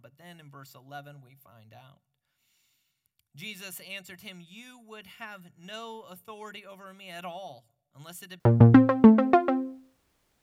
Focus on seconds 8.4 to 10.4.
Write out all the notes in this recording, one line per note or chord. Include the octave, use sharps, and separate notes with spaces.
A#2
A#2
C4
C4
A3
C4
F4
C4